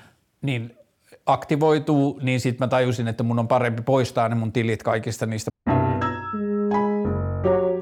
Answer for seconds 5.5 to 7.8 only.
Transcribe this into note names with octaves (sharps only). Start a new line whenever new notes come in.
C2 G2 B2 E5
A#5 E6 G#6
G#3
G#5 B5
F#1
F#3 G4 C#5 A#5